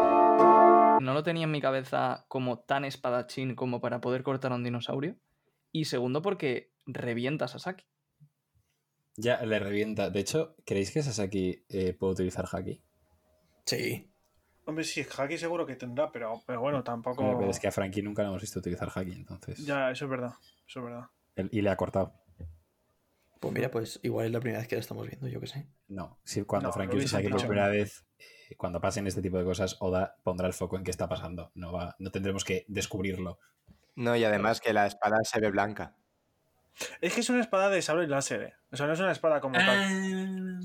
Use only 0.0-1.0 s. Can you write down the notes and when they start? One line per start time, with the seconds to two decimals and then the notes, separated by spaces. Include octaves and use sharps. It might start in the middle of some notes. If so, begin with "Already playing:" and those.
Already playing: A3 D4 F4 D#5
0.38 A3 D4 F4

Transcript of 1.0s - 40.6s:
no lo tenía en mi cabeza como tan espadachín como para poder cortar a un dinosaurio. Y segundo porque revienta a Sasaki. ya le revienta. De hecho, ¿creéis que Sasaki eh, puede utilizar Haki? Sí. Hombre, sí, Haki seguro que tendrá, pero, pero bueno, tampoco. Pero Es que a Frankie nunca le hemos visto utilizar Haki, entonces. Ya, eso es verdad. Eso es verdad. El- y le ha cortado. Pues mira, pues igual es la primera vez que la estamos viendo, yo que sé. No, si cuando No, Frankie lo usa hubiesen Haki por dicho. primera vez, eh, cuando pasen este tipo de cosas, Oda pondrá el foco en qué está pasando. No, va, no tendremos que descubrirlo. No, y además que la espada se ve blanca. Es que es una espada de sable láser, ¿eh? O sea, no es una espada como Ah. tal.